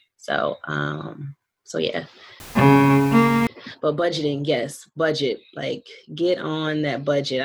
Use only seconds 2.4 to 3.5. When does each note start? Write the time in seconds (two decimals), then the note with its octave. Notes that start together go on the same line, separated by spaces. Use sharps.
2.56 C#3
3.12 A#3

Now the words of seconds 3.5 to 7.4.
But budgeting, yes, budget. Like get on that budget.